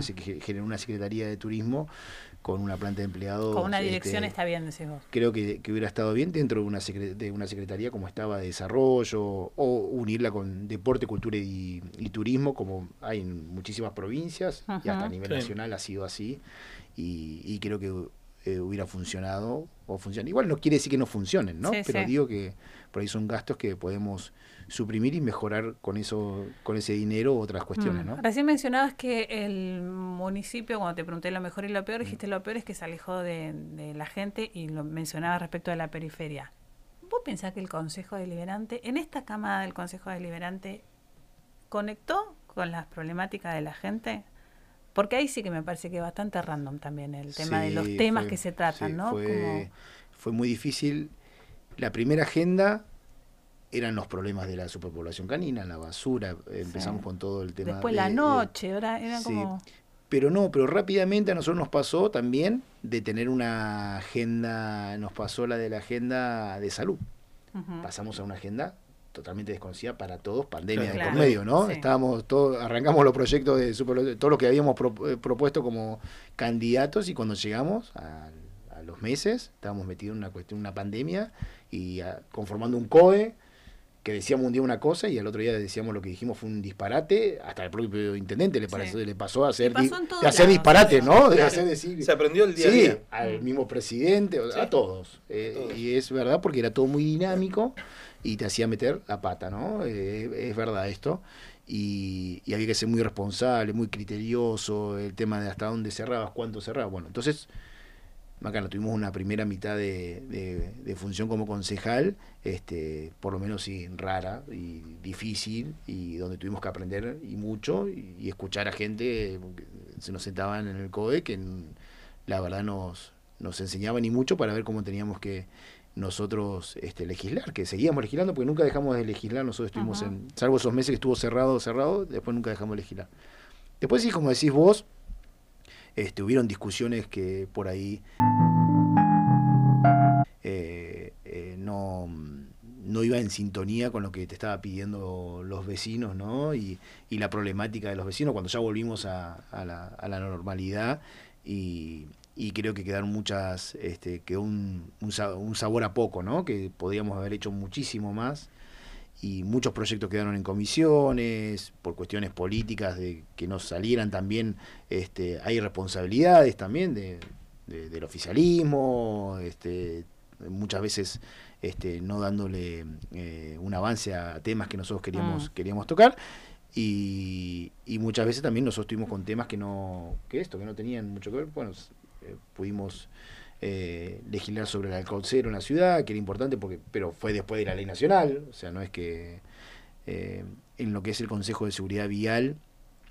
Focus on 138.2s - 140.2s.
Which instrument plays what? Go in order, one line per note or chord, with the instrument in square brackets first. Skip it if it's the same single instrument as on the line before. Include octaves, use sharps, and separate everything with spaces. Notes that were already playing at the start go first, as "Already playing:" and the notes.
Already playing: [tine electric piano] A2 E3 B3 D4 A5
E3
D4
G#3 G#5
C3
C3
D4 F5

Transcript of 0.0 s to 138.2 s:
que se ge- generó una secretaría de turismo con una planta de empleados. Con una este, dirección está bien, decís vos. creo que, que hubiera estado bien dentro de una, secre- de una secretaría como estaba de desarrollo o unirla con deporte, cultura y, y turismo como hay en muchísimas provincias y hasta a nivel Sí. nacional ha sido así y, y creo que eh, hubiera funcionado o funciona. Igual no quiere decir que no funcionen, ¿no? Sí, Pero sí. digo que por ahí son gastos que podemos suprimir y mejorar con eso, con ese dinero otras cuestiones, Mm. ¿no? Recién mencionabas que el municipio, cuando te pregunté lo mejor y lo peor, dijiste lo peor es que se alejó de, de la gente y lo mencionabas respecto de la periferia. ¿Vos pensás que el Consejo Deliberante, en esta Cámara del Consejo Deliberante, conectó con las problemáticas de la gente? Porque ahí sí que me parece que es bastante random también el tema de los temas fue- que se tratan, sí, ¿no? Fue, Como- fue muy difícil. La primera agenda eran los problemas de la superpoblación canina, la basura. Empezamos Sí. con todo el tema. Después de- la de- noche, ahora era sí. como... Pero no, pero rápidamente a nosotros nos pasó también de tener una agenda, nos pasó la de la agenda de salud. Pasamos a una agenda totalmente desconocida para todos, pandemia Claro. de por medio, ¿no? Sí. Estábamos todos, arrancamos los proyectos de super, todo lo que habíamos pro- eh, propuesto como candidatos y cuando llegamos a, a los meses estábamos metidos en una cuestión, una pandemia y ah, conformando un COE que decíamos un día una cosa y al otro día decíamos lo que dijimos fue un disparate, hasta el propio intendente le, pareció, Sí. le pasó a hacer, di- de hacer lados, disparate. ¿no? De Claro. hacer decir, Se aprendió el día a Sí, día. al mismo presidente, Sí. a todos. Eh, A todos. Y es verdad porque era todo muy dinámico y te hacía meter la pata, ¿no? Eh, es verdad esto. Y, había que ser muy responsable, muy criterioso, el tema de hasta dónde cerrabas, cuánto cerrabas. Bueno, entonces, Macana, tuvimos una primera mitad de, función como concejal, este, por lo menos sí, rara y difícil, y donde tuvimos que aprender y mucho, y, y escuchar a gente, se nos sentaban en el COE, que la verdad nos, nos enseñaban y mucho para ver cómo teníamos que nosotros este, legislar, que seguíamos legislando, porque nunca dejamos de legislar, nosotros estuvimos Ajá. en, salvo esos meses que estuvo cerrado, cerrado, después nunca dejamos de legislar. Después sí, como decís vos, este, hubieron discusiones que por ahí